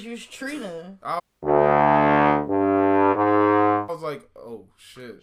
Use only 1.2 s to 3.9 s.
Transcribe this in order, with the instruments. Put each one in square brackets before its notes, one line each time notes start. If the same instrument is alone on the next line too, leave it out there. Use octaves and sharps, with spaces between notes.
[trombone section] D2
G2
G#2